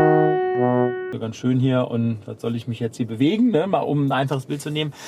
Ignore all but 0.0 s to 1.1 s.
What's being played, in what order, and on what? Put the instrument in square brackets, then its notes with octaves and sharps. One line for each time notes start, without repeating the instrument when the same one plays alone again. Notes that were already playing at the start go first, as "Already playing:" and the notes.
Already playing: [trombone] D#3 [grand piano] F#4
[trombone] B2